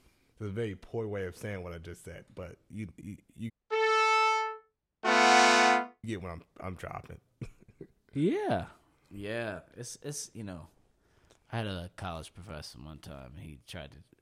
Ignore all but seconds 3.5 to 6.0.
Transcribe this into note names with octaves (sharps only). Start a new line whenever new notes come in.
A4
A3 B3 F4 F#5